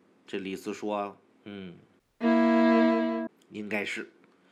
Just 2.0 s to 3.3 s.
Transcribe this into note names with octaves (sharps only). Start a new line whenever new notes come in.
A#3 E4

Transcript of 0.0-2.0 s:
这李斯说，嗯，